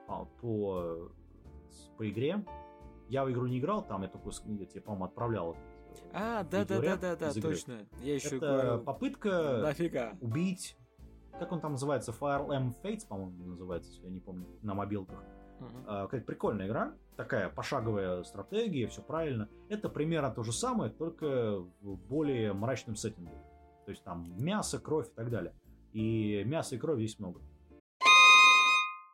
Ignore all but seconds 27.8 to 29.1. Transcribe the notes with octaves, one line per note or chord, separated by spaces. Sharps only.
C6 D#6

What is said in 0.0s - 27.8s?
по, по игре. Я в игру не играл, там я только, я тебе, по-моему, отправлял. э, А, да, да, да, да, да, точно. Я еще Это говорил, попытка нафига. убить... Как он там называется? Fire Emblem Fates, по-моему, называется, если я не помню, на мобилках. А, Какая-то прикольная игра, такая пошаговая стратегия, все правильно. Это примерно то же самое, только в более мрачном сеттинге. То есть там мясо, кровь и так далее. И мяса и крови здесь много.